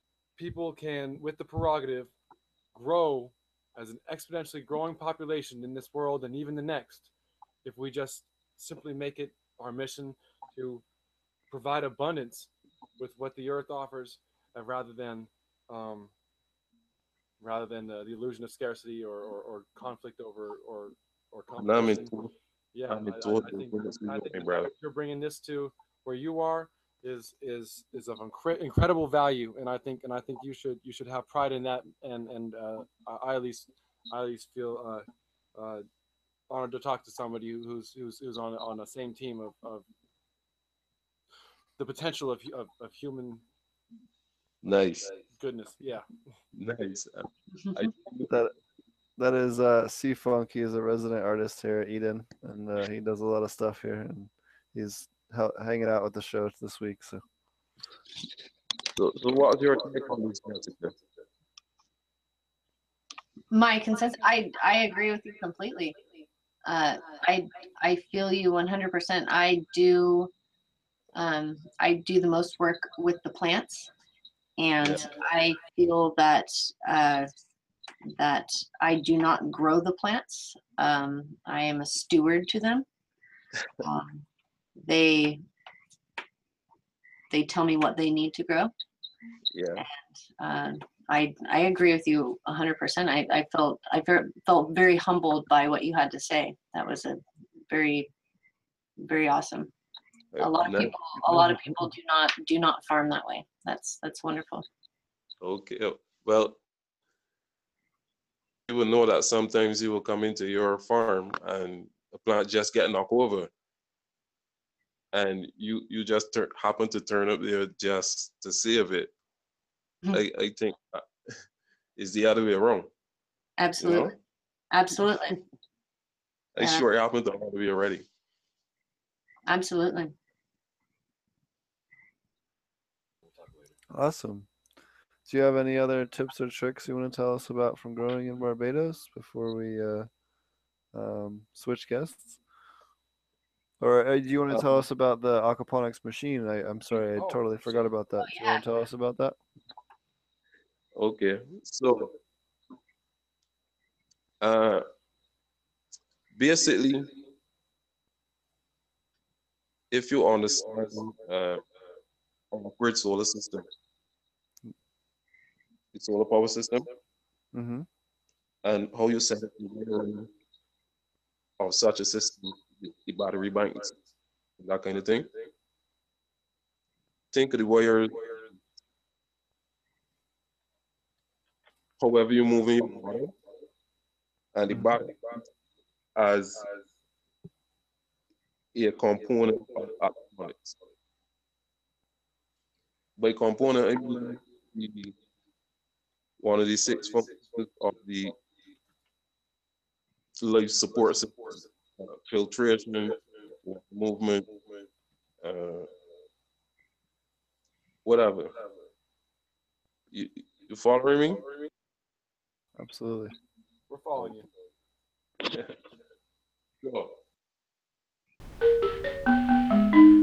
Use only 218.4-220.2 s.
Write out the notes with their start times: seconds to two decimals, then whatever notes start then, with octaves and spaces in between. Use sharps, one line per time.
218.61 A#4
218.82 G4
219.04 C#5
219.26 B3
219.49 B3
219.71 G#3
219.93 D#4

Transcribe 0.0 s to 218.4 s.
people can, with the prerogative, grow as an exponentially growing population in this world and even the next, if we just simply make it our mission to provide abundance with what the earth offers, uh, rather than um, rather than uh, the illusion of scarcity or, or, or conflict over or or competition. Yeah, I'm in I- I- think, I think my the brother. fact that you're bringing this to where you are is is is of incre- incredible value, and I think and I think you should you should have pride in that, and and uh, I I at least I at least feel uh, uh, honored to talk to somebody who's who's who's on on the same team of, of the potential of, of of human Nice, goodness. Yeah. nice. I, That that is uh, C Funk. He is a resident artist here at Eden, and uh, he does a lot of stuff here, and he's hel- hanging out with the show this week. So so, so what was your take on this message? then? My consensus, I, I agree with you completely. Uh, I, I feel you 100%. I do, um, I do the most work with the plants and I feel that, uh, that I do not grow the plants. Um, I am a steward to them. Um, they, they tell me what they need to grow. Yeah, Uh, I I agree with you 100%. I, I felt I felt very humbled by what you had to say. That was a very very awesome. A lot of people a lot of people do not do not farm that way. That's that's wonderful. Okay, well, you will know that sometimes you will come into your farm and the plant just get knocked over. And you you just tur- happen to turn up there just to save it. Hmm. I, I think uh, it's the other way around. Absolutely. Absolutely. I Yeah. sure it happened to all of you already. Absolutely. awesome. Do you have any other tips or tricks you want to tell us about from growing in Barbados before we uh, um, switch guests? Or uh, do you want to tell us about the aquaponics machine? I, I'm sorry, I Oh, totally forgot about that. Oh, Do you want to tell us about that? Okay, so uh, basically, if you understand uh, our grid solar system, the solar power system, Mm-hmm. and how you set up the of such a system, the- battery banks, that kind of thing. Think of the wires, however you're moving your and the battery as a component of aquaponics. By component, I mean one of the six functions of the life support system, uh, filtration, movement, uh, whatever. You, you following me? Absolutely. We're following you. So,